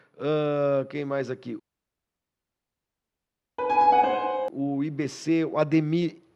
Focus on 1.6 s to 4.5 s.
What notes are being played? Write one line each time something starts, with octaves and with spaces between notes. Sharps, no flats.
B4
G#5
G#5
F#5
C5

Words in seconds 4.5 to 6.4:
O IBC, o Ademir